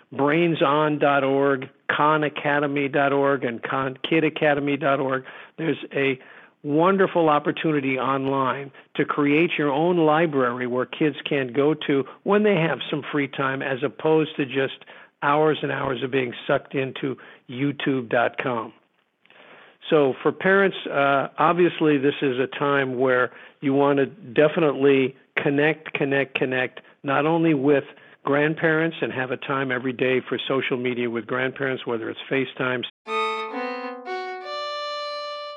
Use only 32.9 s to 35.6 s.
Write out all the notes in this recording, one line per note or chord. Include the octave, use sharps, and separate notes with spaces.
A3 D#6
B3 C4
F#4
D5